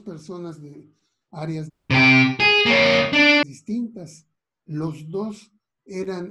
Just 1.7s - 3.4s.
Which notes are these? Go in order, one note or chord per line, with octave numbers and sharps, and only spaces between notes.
C3 G4
G#4
A#3 C#5
D4